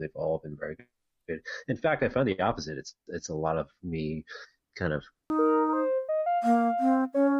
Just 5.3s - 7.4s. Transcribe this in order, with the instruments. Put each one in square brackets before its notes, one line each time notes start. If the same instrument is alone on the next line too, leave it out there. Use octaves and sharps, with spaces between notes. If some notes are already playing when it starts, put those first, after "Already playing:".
Already playing: [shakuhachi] D#4
[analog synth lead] A#4
A#4
C5
D#5
F5
[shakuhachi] A#3 [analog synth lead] F5
[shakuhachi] C4
[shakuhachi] C#4 [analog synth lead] C#5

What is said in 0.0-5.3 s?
They've all been very good. In fact, I found the opposite. It's it's a lot of me kind of